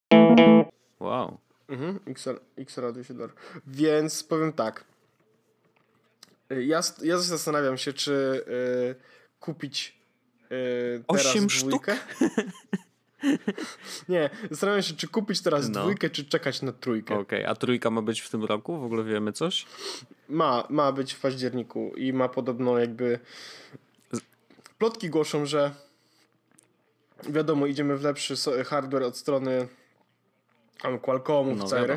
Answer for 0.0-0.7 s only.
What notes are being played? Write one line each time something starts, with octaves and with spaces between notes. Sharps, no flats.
E3 A3
A#3
E3
A3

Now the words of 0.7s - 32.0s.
Wow. Mhm, XR, XR o 200 dolarów. Więc powiem tak. Ja, ja zastanawiam się, czy y, kupić y, teraz 8 dwójkę. sztuk? Nie, zastanawiam się, czy kupić teraz no. dwójkę, czy czekać na trójkę. Okej, okay. a trójka ma być w tym roku? W ogóle wiemy coś? Ma, ma być w październiku i ma podobno jakby... Plotki głoszą, że wiadomo, idziemy w lepszy hardware od strony tam Qualcommów, no, całej wiadomo.